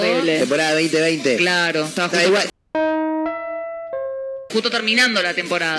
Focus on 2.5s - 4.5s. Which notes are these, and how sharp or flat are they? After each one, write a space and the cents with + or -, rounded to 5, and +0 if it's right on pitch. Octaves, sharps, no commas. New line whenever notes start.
D#4 +20
E5 +15
C5 +40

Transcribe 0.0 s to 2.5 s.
Terrible. Temporada 2020. Claro, estaba justo, igual.